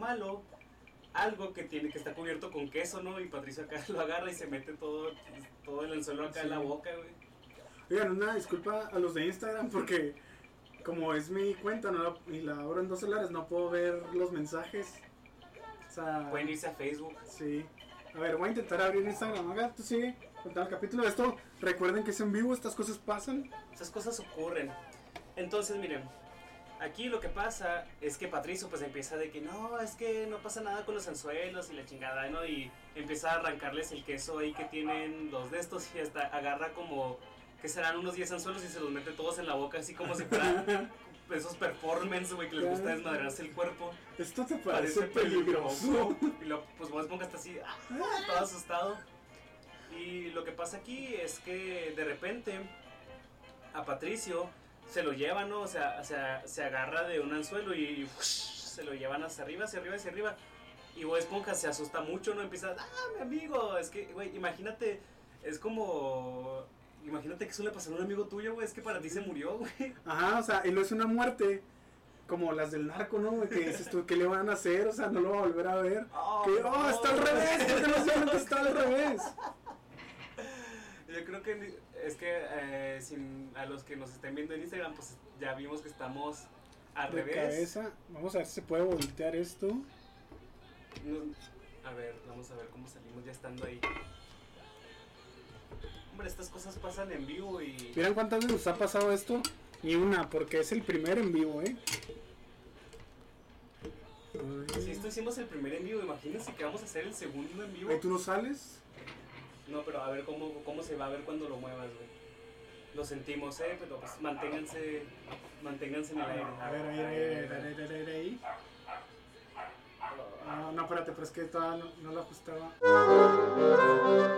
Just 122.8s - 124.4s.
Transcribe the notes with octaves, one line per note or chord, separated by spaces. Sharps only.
G#2 B4
G#4
D#3 G3 C4 G4
G#4
G#2
D#3 G3 C4
B4
C3 C5
G3 C4
D5